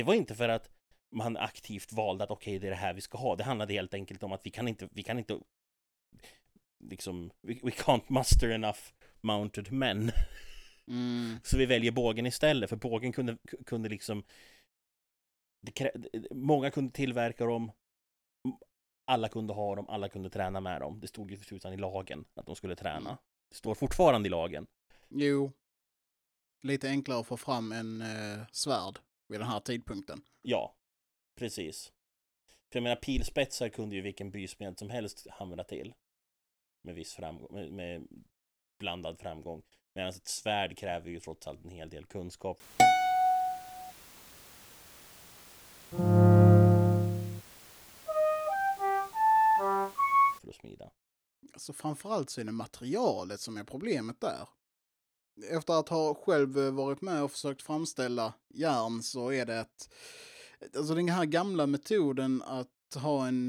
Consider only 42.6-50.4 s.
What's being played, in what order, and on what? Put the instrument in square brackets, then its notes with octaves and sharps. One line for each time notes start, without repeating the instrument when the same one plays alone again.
[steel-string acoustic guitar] F#5
[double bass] G#2 F3
[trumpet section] D#5
G5
G4
A5
G3
C#6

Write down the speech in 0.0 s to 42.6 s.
det var inte för att man aktivt valde att okej, det är det här vi ska ha. Det handlade helt enkelt om att vi kan inte, vi kan inte liksom, we, we can't muster enough mounted men. Mm. Så vi väljer bågen istället, för bågen kunde, kunde liksom det Många kunde tillverka dem Alla kunde ha dem, alla kunde träna med dem Det stod ju för i lagen att de skulle träna. Det står fortfarande i lagen Jo. lite enklare att få fram en eh, svärd vid den här tidpunkten. Ja, precis. För jag menar, pilspetsar kunde ju vilken bysmed som helst hamra till. Med viss framgång, med, med blandad framgång. Medan ett svärd kräver ju trots allt en hel del kunskap